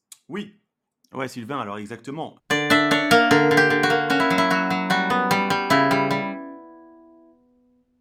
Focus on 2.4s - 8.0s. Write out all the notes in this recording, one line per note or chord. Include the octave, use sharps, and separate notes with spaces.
D3 D5
D4 E5
D4 C#5
A#3 A#4
D3 A#4
D3
G4
D3
F#4
A#3
C#4 F#4
E4
F#3
E4
F#3 F#4
F#3
G3 F#4
B3
G3
G3
C#3 E4
G3
G3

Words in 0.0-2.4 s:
Oui, Ouais, Sylvain, alors exactement.